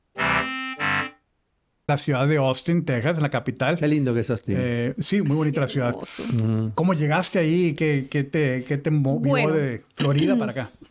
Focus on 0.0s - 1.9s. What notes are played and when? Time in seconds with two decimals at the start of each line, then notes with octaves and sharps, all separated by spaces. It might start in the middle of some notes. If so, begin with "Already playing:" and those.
0.17 D2 C3 E3 G3 C4
0.79 G2 D3 G3 C4